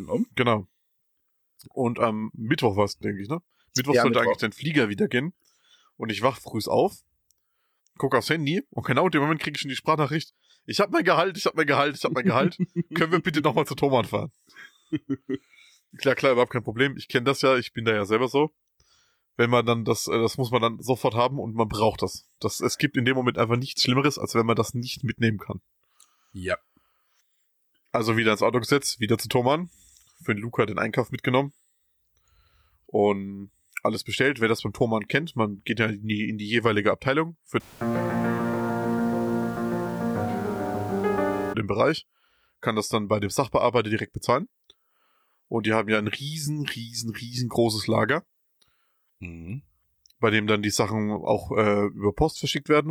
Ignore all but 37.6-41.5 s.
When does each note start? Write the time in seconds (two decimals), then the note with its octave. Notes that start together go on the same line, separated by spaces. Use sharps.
37.81 A#2
37.95 F3
38.10 A#2
38.24 A#3
38.39 A#2
38.53 F3
38.69 A#2
38.83 A#3
38.98 A#2
39.13 F3
39.27 A#2
39.42 A#3
39.57 A#2
39.72 F3
39.86 A#2
40.01 A#3
40.16 G#2
40.30 G3
40.45 G#4
40.59 D4
40.74 G#2
40.89 G3
41.04 G#4
41.18 D4